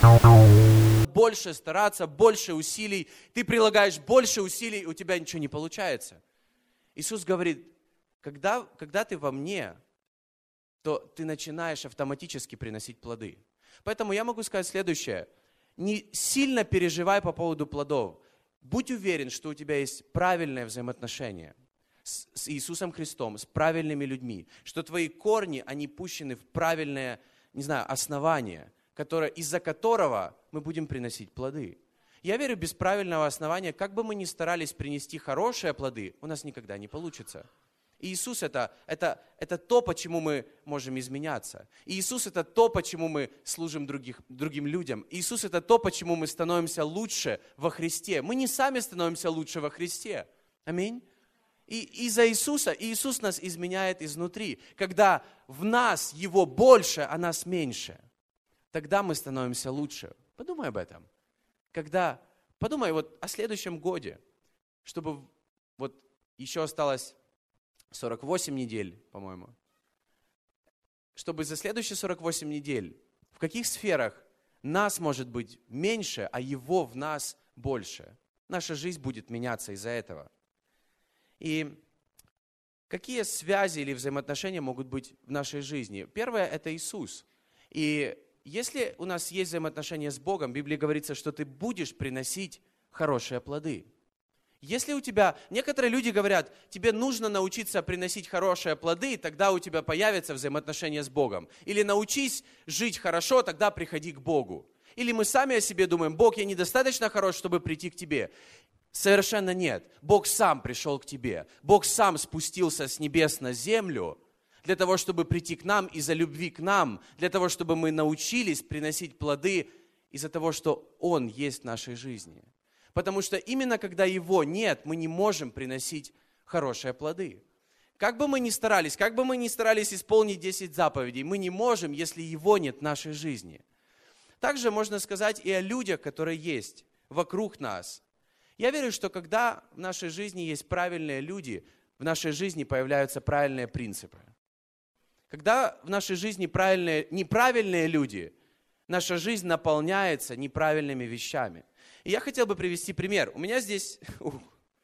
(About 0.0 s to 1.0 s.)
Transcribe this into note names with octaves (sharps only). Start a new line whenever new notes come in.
A#2
A#2
A2
G#2
A2